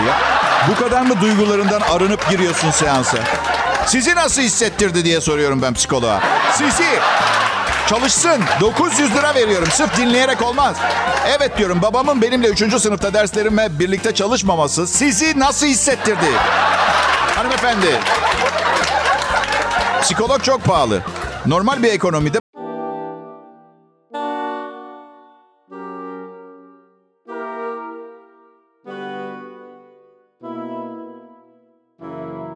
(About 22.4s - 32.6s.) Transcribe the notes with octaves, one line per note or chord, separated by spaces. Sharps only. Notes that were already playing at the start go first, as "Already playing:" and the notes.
E3 A#3 D4 G4
A#3 D4 F#4
F#3 C#4 G4 A#4
A#3 E4 G4 A#4
D3 G3 B3 F#4 B4
B2 A#3 E4
F#2 C#3 E3 A#3 E4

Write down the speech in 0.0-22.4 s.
ya. Bu kadar mı duygularından arınıp giriyorsun seansa? Sizi nasıl hissettirdi diye soruyorum ben psikoloğa. Sizi. Çalışsın. 900 lira veriyorum. Sırf dinleyerek olmaz. Evet diyorum babamın benimle 3. sınıfta derslerime birlikte çalışmaması sizi nasıl hissettirdi? Hanımefendi. Psikolog çok pahalı. Normal bir ekonomide